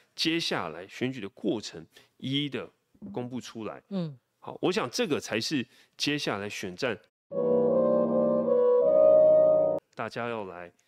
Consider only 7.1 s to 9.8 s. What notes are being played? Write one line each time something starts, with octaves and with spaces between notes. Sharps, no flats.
G#2 E3 G3 A#3 B4 C#5
C5 D5
C5 D5
B4 C#5
G2 D#3 F#3 B3 C#5 D#5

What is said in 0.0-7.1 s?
接下来选举的过程一一的公布出来，嗯，好，我想这个才是接下来选战